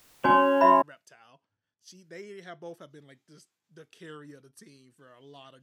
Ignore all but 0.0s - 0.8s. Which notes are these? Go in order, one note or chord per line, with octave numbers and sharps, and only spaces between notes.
C#4 F#4 C#5 G#5
F#4 E5 B5